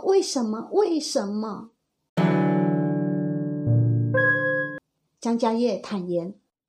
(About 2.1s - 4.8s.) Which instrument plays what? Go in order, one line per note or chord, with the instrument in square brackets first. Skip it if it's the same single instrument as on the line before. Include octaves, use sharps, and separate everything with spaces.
[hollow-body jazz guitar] D3 E3 F#3
[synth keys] A#2
C5 G#6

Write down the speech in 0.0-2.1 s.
为什么？为什么？”